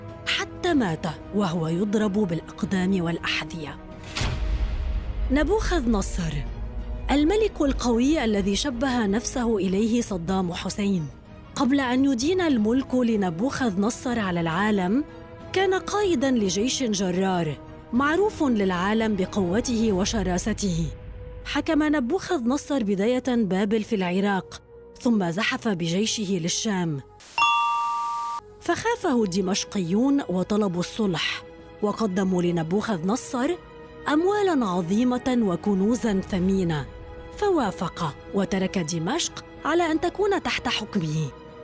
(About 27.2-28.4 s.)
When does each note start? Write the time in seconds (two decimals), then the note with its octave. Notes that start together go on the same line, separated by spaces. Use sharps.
27.38 A#5 D6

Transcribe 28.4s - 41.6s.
فخافه الدمشقيون وطلبوا الصلح وقدموا لنبوخذ نصر اموالا عظيمة وكنوزا ثمينة فوافق وترك دمشق على أن تكون تحت حكمه.